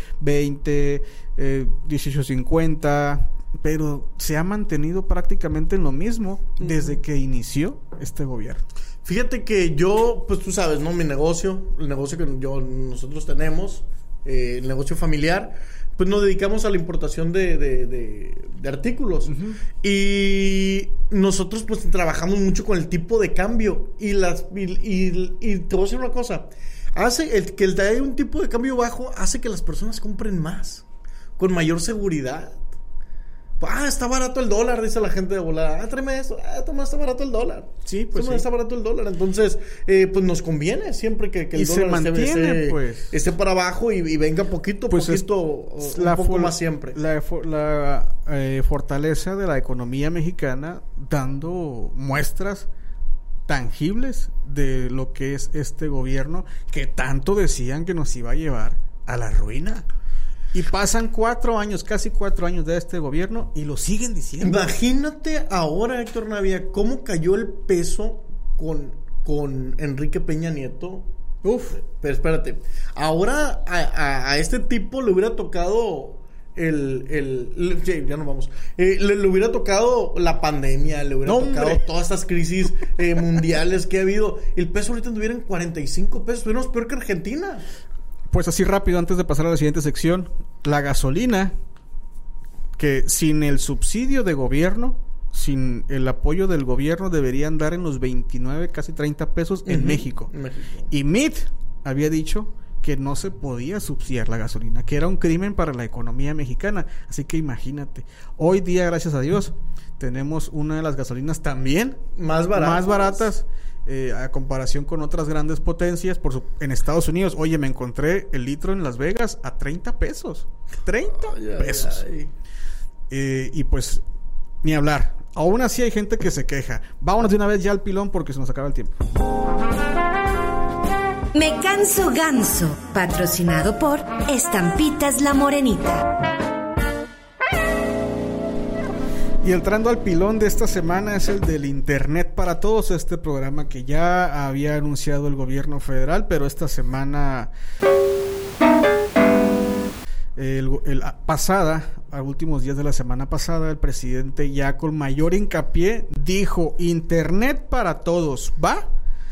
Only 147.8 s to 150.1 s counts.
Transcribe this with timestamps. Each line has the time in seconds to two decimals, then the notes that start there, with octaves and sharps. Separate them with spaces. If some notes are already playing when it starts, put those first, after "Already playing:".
147.83 G4 C#5
148.61 B3 D4 D#4 E5 A5 A#5
148.83 G#4 D5
149.16 G2 G#3 B3 D4 E5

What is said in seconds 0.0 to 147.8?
20, eh, 18.50, pero se ha mantenido prácticamente en lo mismo desde que inició este gobierno. Fíjate que yo, pues tú sabes, ¿no? Mi negocio, el negocio que yo, nosotros tenemos, eh, el negocio familiar, pues nos dedicamos a la importación de, de- de- de artículos. Y nosotros pues trabajamos mucho con el tipo de cambio. Y las y, y- y te voy a decir una cosa. Hace el que el de un tipo de cambio bajo hace que las personas compren más. Con mayor seguridad. Ah, está barato el dólar, dice la gente de volada. Ah, tráeme eso. Ah, toma, está barato el dólar. Sí, pues Toma, sí. está barato el dólar. Entonces, eh, pues nos conviene siempre que, que el Y se dólar mantiene, esté, pues. esté para abajo y, y venga poquito, Pues es- poquito, un la poco más siempre. La, eh, fortaleza de la economía mexicana dando muestras tangibles de lo que es este gobierno que tanto decían que nos iba a llevar a la ruina. Y pasan cuatro años, casi cuatro años de este gobierno y lo siguen diciendo. Imagínate ahora, Héctor Navia, cómo cayó el peso con, con Enrique Peña Nieto. Uf, pero espérate. Ahora a, a- a este tipo le hubiera tocado el. el, ya nos vamos. Eh, le, le hubiera tocado la pandemia, le hubiera ¡No, tocado todas estas crisis eh, mundiales que ha habido. El peso ahorita anduviera en 45 pesos. Estuviéramos peor que Argentina. Pues así rápido, antes de pasar a la siguiente sección, la gasolina, que sin el subsidio de gobierno, sin el apoyo del gobierno, debería andar en los 29, casi 30 pesos en México. México. Y MIT había dicho que no se podía subsidiar la gasolina, que era un crimen para la economía mexicana. Así que imagínate, hoy día, gracias a Dios, tenemos una de las gasolinas también Más baratas. más baratas eh, a comparación con otras grandes potencias. Por su- en Estados Unidos, oye, me encontré el litro en Las Vegas a 30 pesos. 30 Ay, ay, pesos. Eh, y pues, ni hablar. Aún así hay gente que se queja. Vámonos de una vez ya al pilón porque se nos acaba el tiempo. Me canso ganso, patrocinado por Estampitas La Morenita. Y entrando al pilón de esta semana es el del Internet para Todos, este programa que ya había anunciado el gobierno federal, pero esta semana,